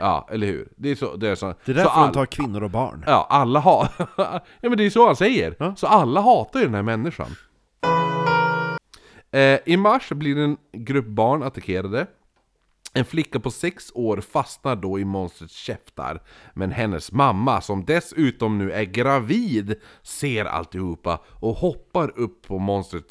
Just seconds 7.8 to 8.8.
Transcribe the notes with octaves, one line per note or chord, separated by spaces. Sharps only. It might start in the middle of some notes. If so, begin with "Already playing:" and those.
C#3 E3 B4
A#4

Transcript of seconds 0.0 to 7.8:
Ja, eller hur? Det är så, det är så, Det är så därför all- de tar kvinnor och barn. Ja, alla har... ja men det är så han säger. Ja. Så alla hatar ju den här människan.